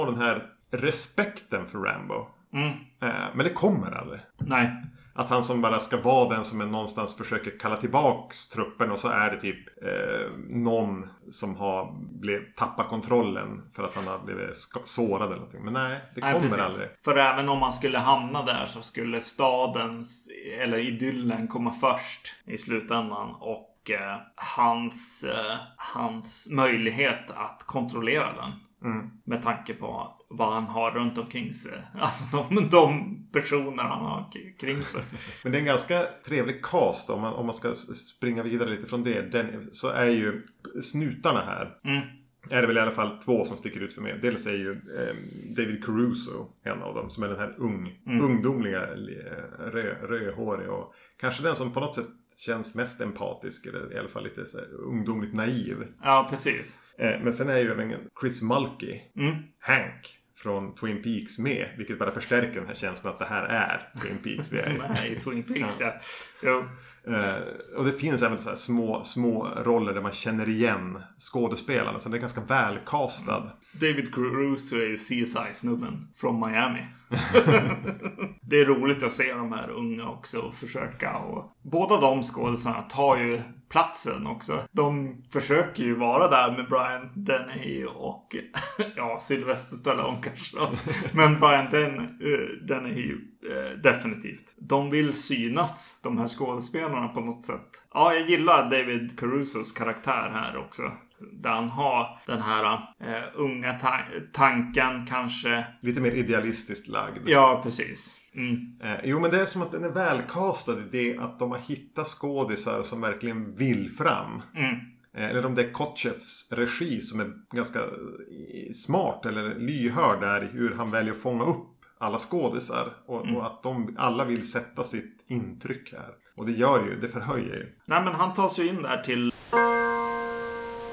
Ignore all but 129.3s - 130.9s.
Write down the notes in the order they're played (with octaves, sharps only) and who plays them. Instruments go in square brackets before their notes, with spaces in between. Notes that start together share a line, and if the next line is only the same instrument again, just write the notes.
[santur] A#3 C5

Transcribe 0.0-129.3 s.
den här respekten för Rambo. Mm. Eh, Men det kommer aldrig. Nej. Att han som bara ska vara den som är någonstans försöker kalla tillbaks truppen och så är det typ eh, någon som har blev, tappat kontrollen för att han har blivit sårad eller någonting. Men nej, det Nej, kommer precis. aldrig. För även om man skulle hamna där så skulle stadens eller idyllen komma först i slutändan. Och eh, hans, eh, hans möjlighet att kontrollera den. Mm. Med tanke på vad han har runt omkring sig. Alltså de, de personer han har kring sig. Men det är en ganska trevlig cast om man, om man ska springa vidare lite från det. Den, så är ju snutarna här. Mm. Är det väl i alla fall två som sticker ut för mig. Dels är ju eh, David Caruso en av dem. Som är den här ung, ungdomliga, eh, rö, rödhårig och kanske den som på något sätt känns mest empatisk. Eller i alla fall lite så här, ungdomligt naiv. Ja, precis. Eh, men sen är ju även Chris Mulkey, Mm. Hank från Twin Peaks med. Vilket bara förstärker den här känslan att det här är Twin Peaks vi är i. Nej, Twin Peaks ja. Jo. Eh, och det finns även så små, små roller där man känner igen skådespelarna. Så det är ganska välkastad. David Caruso är ju CSI-snubben från Miami. det är roligt att se de här unga också och försöka. Och båda de skådespelarna tar ju platsen också. De försöker ju vara där med Brian Denny och ja, Sylvester Stallone kanske då. Men Brian Den, eh, Denny eh, definitivt. De vill synas, de här skådespelarna på något sätt. Ja, jag gillar David Carusos karaktär här också. Där han har den här eh, unga ta- tanken kanske. Lite mer idealistiskt lagd. Ja, precis. Mm. Eh, jo men det är som att den är välkastad i det att de har hittat skådisar som verkligen vill fram. Mm. Eh, Eller om det är Kotchefs regi som är ganska eh, smart eller lyhörd där hur han väljer att fånga upp alla skådisar. Och, och att de alla vill sätta sitt intryck här. Och det gör ju, det förhöjer ju. Nej, men han tar sig in där till